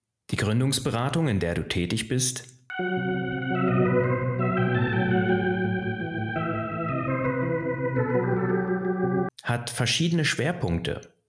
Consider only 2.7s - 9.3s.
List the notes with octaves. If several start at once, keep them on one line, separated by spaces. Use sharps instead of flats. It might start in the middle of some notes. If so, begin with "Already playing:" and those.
Already playing: F#5
F#3
C3
C3
C3
F#5
F#3 E5
B2 D#5
B2 B4
B2 C5
B2
F#3 E5
B2 G5
A2 A5
F#3 G5
A2 F#5
F#3 G5
F#3
A2
A2
E3
A2
E3 E5
A2
E3
C3 D#5
C3 C5
C3 B4
E3
C3
C3
B2 A4
F#3 B4
G4
F#3 A4
F#3 G4
F#3
F#3
C3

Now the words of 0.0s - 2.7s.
Die Gründungsberatung, in der du tätig bist,